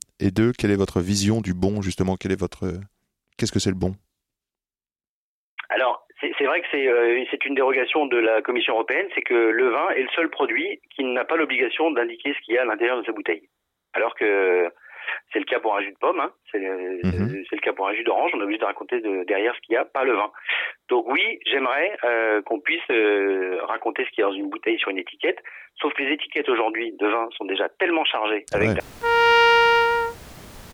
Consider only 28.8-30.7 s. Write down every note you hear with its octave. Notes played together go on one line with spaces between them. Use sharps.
A#4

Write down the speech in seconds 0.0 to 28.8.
Et deux, quelle est votre vision du bon, justement? Est votre Qu'est-ce que c'est le bon? Alors, c'est vrai que euh, c'est une dérogation de la Commission européenne, c'est que le vin est le seul produit qui n'a pas l'obligation d'indiquer ce qu'il y a à l'intérieur de sa bouteille. Alors que C'est le cas pour un jus de pomme, hein. c'est le, Mhm. c'est le cas pour un jus d'orange. On est obligé de raconter de- derrière ce qu'il y a, pas le vin. Donc oui, j'aimerais euh, qu'on puisse euh, raconter ce qu'il y a dans une bouteille sur une étiquette. Sauf que les étiquettes aujourd'hui de vin sont déjà tellement chargées avec Ouais.